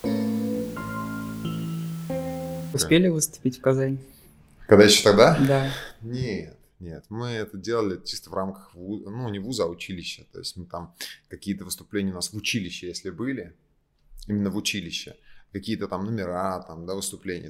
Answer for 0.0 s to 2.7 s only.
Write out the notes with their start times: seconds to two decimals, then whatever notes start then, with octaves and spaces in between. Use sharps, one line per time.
0.04 A2 A3 A#3 C#4 B4
0.54 A#1
0.76 A1 C#4 C6 F6
1.45 E3
2.10 E2 C4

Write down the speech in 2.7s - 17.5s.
Успели выступить в Казани? Когда еще тогда? Да. Нет. Нет, мы это делали чисто в рамках, ну, не вуза, а училища. То есть мы там какие-то выступления у нас в училище, если были, именно в училище, какие-то там номера, там, да, выступления.